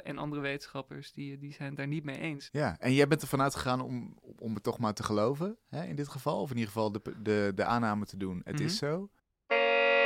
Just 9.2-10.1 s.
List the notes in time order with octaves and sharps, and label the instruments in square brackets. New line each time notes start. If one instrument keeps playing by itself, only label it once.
[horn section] A#3 C#4